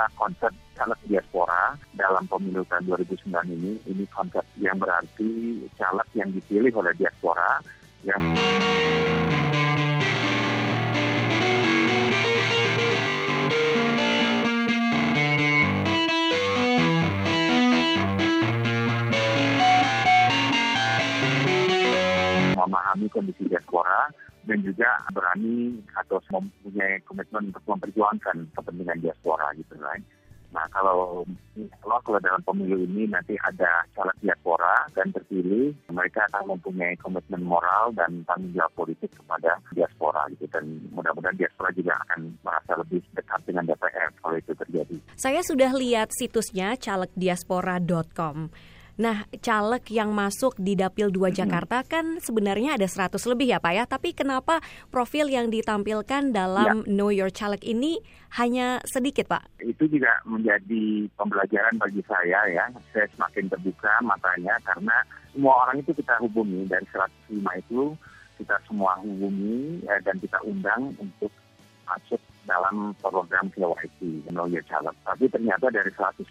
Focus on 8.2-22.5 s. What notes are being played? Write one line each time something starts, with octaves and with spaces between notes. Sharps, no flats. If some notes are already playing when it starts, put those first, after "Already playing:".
Already playing: E2
G3 A#4
E2 A#4
E2
E2
D3
D3
D3
A#2 G4
D4
A#2
A#2
D4
A#2
E4
A#3 F#4
A#3 E4
A#2 F#4
A#2 G4
A#4
A#2 G4
A#4
A#2
G4
D3 A#4
G4
D3
D3
D3 A#4
A#3
D4
A#3
A#3
A#3
D3
D3
D3
G2
E4
E4
G2 B4
B3
E3
G2
E4
B3
E4
G2
E4
A#2
A#3
A#2
A#2 C#5
C#4
A#2 F#5
A#2 G5
A#2 F#5
C#4 A#5
A#3 A#5
A#2 G5
C#4 E5
C#3 G4
F#3 F#4
F#3 F#4
B4
F#2 C#5
F#3
C#3